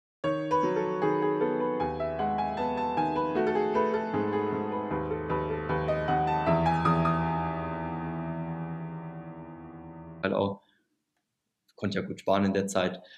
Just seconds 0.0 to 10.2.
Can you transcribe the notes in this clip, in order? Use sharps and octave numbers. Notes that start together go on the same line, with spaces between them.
D#3 C#5
B4
F#3
A4
D#3 G#4
G#4
B3 A4
B4
D#2 G#5
E5
G#3 F#5
G#5
B3 A5
A5
D#3 G#5
B4
A3 F#4
A4
G#4
A3 B4
A4
G#2 G#4
G#4
G#2
B4
D#2 B4
A4
D#2 B4
A4
D#2 B4
D#5
D#2 F#5
A5
E2 E5
G#5
E2 D#6
D#6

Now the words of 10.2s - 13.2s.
halt auch, konnte ja gut sparen in der Zeit,